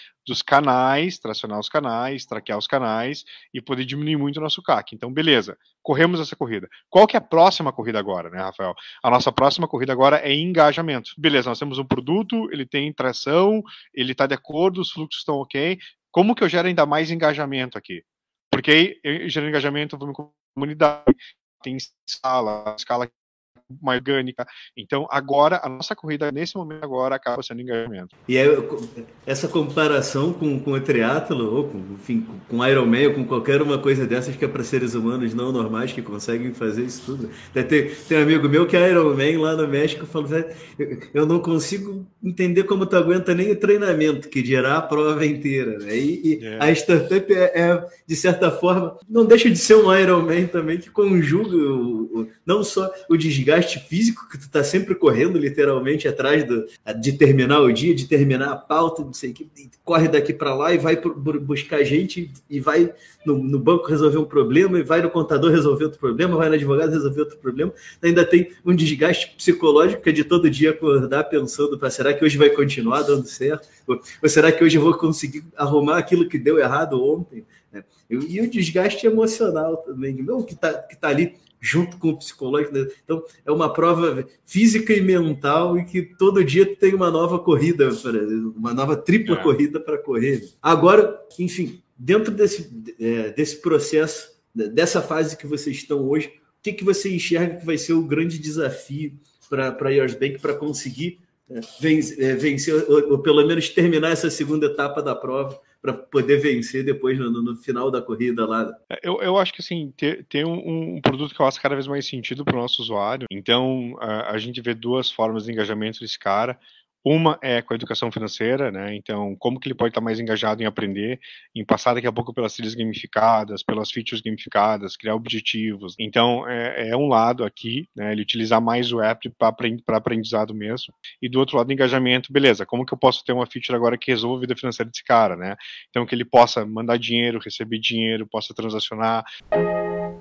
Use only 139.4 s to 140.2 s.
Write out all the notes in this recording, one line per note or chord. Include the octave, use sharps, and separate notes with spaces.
F3 G#4 D#5